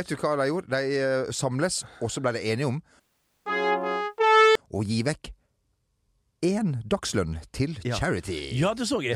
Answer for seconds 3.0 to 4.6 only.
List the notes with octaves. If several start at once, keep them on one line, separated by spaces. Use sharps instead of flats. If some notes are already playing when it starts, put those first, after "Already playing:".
F#3 C#4 F4 G#4
G#4
A4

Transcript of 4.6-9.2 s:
å gi vekk én dagslønn til Ja. charity. Ja, det så jeg.